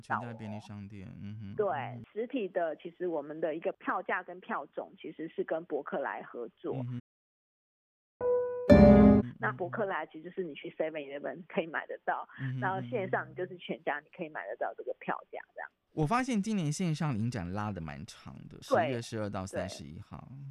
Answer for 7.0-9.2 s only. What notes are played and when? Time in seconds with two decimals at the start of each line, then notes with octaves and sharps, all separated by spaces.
8.21 B4
8.70 C2 F2 A2 G#3 D5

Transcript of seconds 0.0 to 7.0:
全家便利商店，嗯哼。对，实体的其实我们的一个票价跟票种其实是跟博客来合作。